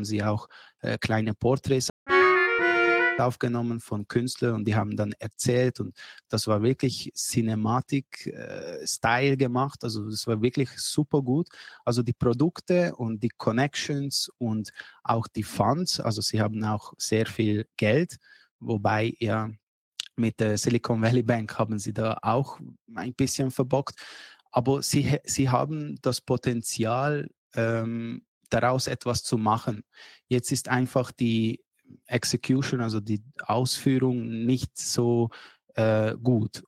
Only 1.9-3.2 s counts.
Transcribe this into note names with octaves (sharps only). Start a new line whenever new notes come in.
C#4 F#4
D#4
F4
A#4
F4 B4
A#4
A#4
B4